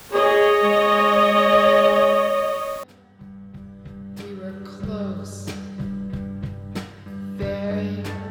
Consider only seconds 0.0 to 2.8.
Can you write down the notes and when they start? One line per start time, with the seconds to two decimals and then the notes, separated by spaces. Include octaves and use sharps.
0.13 G#4 C#5 D#5
0.61 G#3